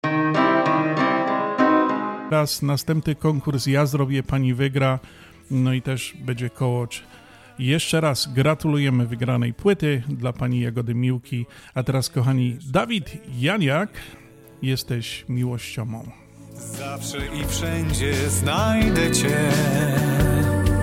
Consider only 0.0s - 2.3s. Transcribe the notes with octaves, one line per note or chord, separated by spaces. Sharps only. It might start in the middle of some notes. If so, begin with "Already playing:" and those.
D#3
G3 C4 E4
D#3
G3 C4 E4
G#3
C4 D#4 F#4 B4
G#3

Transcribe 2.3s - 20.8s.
raz, następny konkurs ja zrobię, pani wygra. No i też będzie kołocz. Jeszcze raz gratulujemy wygranej płyty dla pani Jagody Miłki. A teraz, kochani, Dawid Janiak, jesteś miłością. Zawsze i wszędzie znajdę cię.